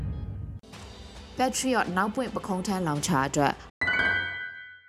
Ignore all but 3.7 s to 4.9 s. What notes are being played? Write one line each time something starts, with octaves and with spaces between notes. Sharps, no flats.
B6
F#6
C#7
G6
B6